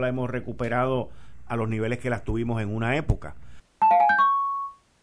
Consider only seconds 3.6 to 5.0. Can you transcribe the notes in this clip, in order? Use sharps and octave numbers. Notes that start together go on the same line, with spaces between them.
A5
F5
G#5
G6
C#6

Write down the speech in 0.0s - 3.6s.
la hemos recuperado a los niveles que las tuvimos en una época.